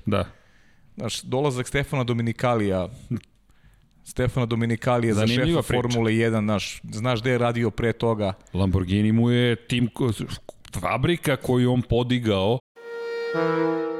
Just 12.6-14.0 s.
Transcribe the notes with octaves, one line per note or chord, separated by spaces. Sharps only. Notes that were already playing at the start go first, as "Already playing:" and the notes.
A#4
E3